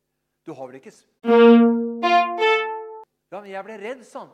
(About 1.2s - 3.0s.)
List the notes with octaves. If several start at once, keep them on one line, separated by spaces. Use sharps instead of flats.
A#3
F4
A4